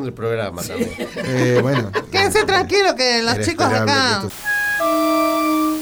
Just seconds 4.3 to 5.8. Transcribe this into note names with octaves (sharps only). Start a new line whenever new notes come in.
G#5
D#4 E5 D6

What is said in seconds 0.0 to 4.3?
del programa también. Eh, bueno. quédense tranquilos que los Era chicos acá que esto